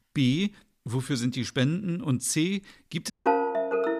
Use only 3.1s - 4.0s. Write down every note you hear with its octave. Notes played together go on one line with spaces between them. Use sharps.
C#4 F4 A#4 C5 F5 A5
E5
A4 A#4 C5
E4 E6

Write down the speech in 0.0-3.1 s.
B. Wofür sind die Spenden? Und C. Gibt